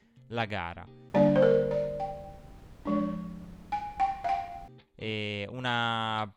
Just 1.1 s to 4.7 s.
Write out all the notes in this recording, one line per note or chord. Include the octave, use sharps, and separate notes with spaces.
D3 G3 A#3 D4 D5
C5
A#4
D5
G5
F3 G#3 D4
G#5
G5
F5
G5